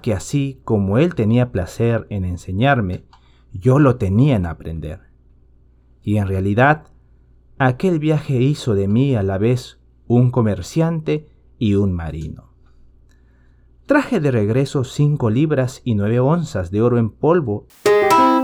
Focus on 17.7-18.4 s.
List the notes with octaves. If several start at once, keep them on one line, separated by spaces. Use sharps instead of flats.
G#3 G#4
G4
E4
C4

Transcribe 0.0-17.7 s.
que así como él tenía placer en enseñarme, yo lo tenía en aprender y en realidad aquel viaje hizo de mí a la vez un comerciante y un marino. Traje de regreso cinco libras y nueve onzas de oro en polvo